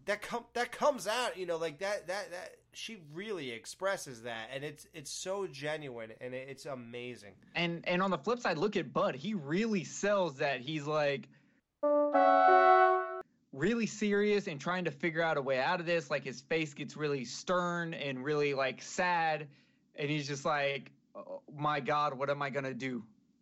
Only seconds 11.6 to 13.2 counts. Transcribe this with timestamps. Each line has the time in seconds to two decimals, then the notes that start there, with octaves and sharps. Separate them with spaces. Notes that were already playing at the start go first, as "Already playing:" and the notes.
11.83 D4
12.14 C#4 E5 F#5
12.48 F#4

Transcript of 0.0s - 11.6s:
that com- that comes out, you know, like that that that she really expresses that and it's it's so genuine and it's amazing. And and on the flip side, look at Bud. He really sells that he's like